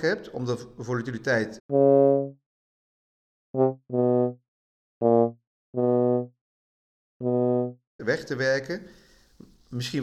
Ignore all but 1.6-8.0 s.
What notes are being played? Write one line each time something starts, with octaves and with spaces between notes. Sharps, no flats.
C#3
C3
B2
A#2
B2
B2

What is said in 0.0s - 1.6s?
hebt om de volatiliteit